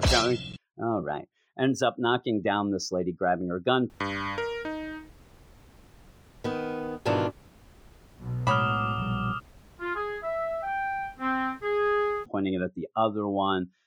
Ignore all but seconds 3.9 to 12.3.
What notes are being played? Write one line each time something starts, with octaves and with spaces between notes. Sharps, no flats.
G2
A#4
D#4
D#3 B3
G#2 B2 D#3 E3 D4 F4
B1 B2
A2 F#3 G#3 B5 D6 D#6 F6
A#1 G3
F4
G#4
E5
G5
C4
G#4